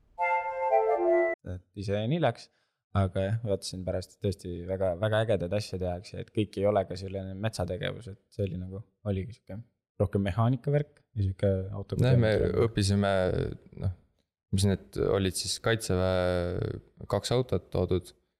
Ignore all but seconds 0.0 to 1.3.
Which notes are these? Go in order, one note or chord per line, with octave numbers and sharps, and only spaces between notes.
C5 F5 A5
C5
A5
A4 E5 G5
D5 F5
F4
E5